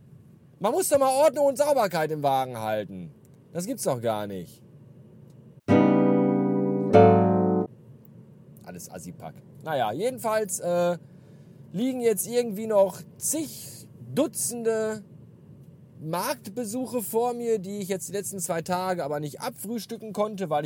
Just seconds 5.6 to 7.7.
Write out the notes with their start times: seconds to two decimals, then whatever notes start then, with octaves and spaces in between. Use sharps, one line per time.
5.68 C#3 G3 B3 D4 D#4
6.93 G#2 F#3 C4 A4 D5 F5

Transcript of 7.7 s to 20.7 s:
Alles Assipack. Naja, jedenfalls äh, liegen jetzt irgendwie noch zig Dutzende Marktbesuche vor mir, die ich jetzt die letzten zwei Tage aber nicht abfrühstücken konnte, weil